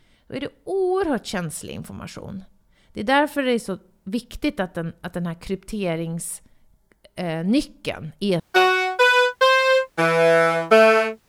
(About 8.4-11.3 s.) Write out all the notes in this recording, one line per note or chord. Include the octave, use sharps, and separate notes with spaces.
F#4
B4
C5
E3
A3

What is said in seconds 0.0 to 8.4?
Då är det oerhört känslig information. Det är därför det är så viktigt att den, att den här krypteringsnyckeln eh, är